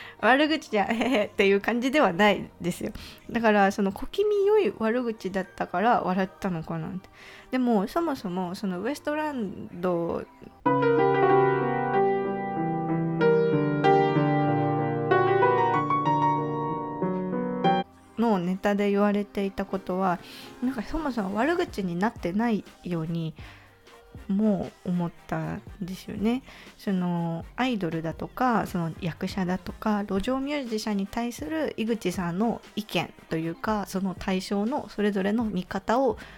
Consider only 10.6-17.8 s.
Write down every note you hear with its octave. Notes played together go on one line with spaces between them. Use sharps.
C#3 B4
A#4
C#3 G4
G4
F#4
C#3 G4
B3
G3 G4
G3
E3
E3
G3 A#4
D3
A#3 G4
D3
A#2
A#3
A#2 F#4
G4
A#3 B4
A#5
D3 C#6
C#6
D3 A#5
A#5
A#3
D3
F#3
B3
F#3 G5